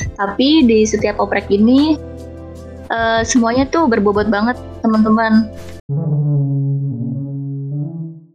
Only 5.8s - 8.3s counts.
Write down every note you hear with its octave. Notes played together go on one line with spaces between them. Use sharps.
C#3
E3
D3
D3
C#3
C#3
A#2
C#3
C#3
C#3
D3
E3